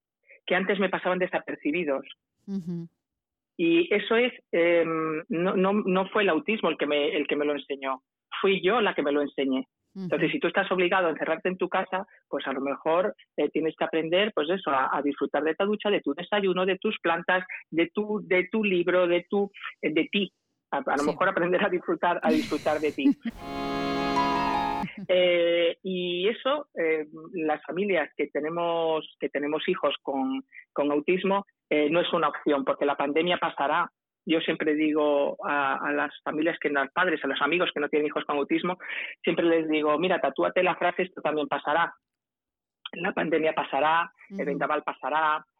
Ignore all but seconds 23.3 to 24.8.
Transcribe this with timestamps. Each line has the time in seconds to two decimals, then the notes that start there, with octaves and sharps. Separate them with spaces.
23.41 E3 G#3 C#4 F4 G#4
24.16 B5
24.36 A#5
24.47 A5
24.54 G#5